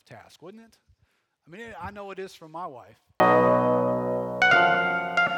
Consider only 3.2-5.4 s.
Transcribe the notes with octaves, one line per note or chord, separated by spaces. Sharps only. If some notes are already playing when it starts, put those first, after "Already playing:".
Already playing: B1 B2 F#3 D#5
F#5
F#2 F3 F5
F5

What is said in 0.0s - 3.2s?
task, wouldn't it? I mean, I know it is for my wife.